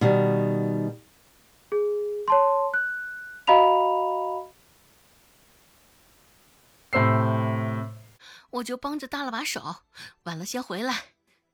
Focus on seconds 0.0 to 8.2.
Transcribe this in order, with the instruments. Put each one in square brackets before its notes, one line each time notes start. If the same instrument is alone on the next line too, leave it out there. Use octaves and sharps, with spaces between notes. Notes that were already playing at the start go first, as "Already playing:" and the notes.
[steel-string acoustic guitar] B2 D#3 G3
[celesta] G#4
C#5 A5 C6
F#6
F#4 D#5 F5 A#5 B5 F7
[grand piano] A2 C3 C5 E6 C7